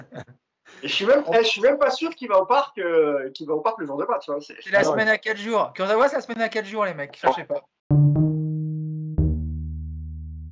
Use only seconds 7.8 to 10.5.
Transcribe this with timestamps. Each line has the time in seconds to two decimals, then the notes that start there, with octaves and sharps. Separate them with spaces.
7.91 D3
8.16 D#3
9.18 D#2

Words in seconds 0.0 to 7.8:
Et je suis même, eh, je suis même pas sûr qu'il va au parc, euh, qu'il va au parc le jour de match. hein. C'est- C'est la Ah semaine à 4 jours. Kurzawa, c'est la semaine à 4 jours, les mecs. Je sais pas.